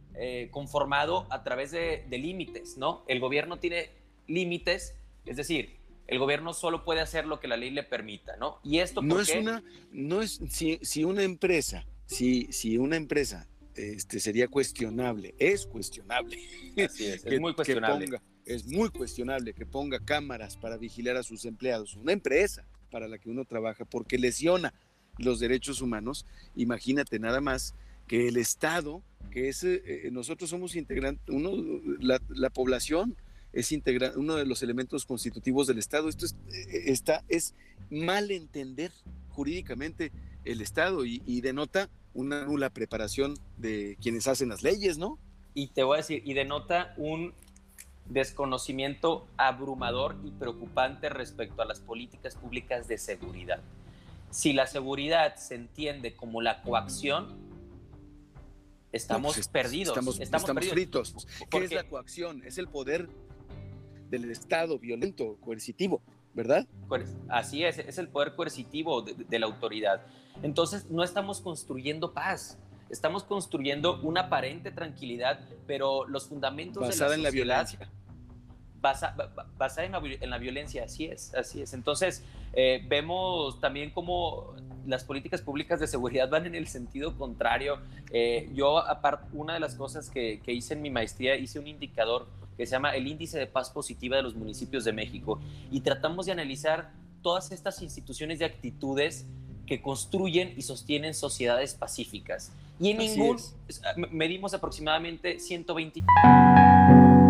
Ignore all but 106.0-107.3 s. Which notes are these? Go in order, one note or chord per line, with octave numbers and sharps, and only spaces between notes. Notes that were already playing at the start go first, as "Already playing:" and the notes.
Already playing: F#2
B5
G#5
C#3 F#3 B3 F#5
F#2 G#5
C#3 F#3 B3